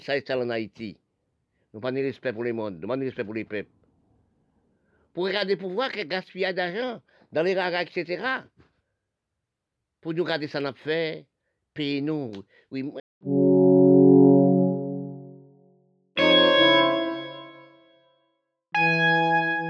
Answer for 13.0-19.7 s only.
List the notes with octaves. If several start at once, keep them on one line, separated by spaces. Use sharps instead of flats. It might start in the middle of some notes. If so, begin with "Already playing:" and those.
C#3 F#3
F2 D#4 C5 C#5
C#3 E4
E3 G#5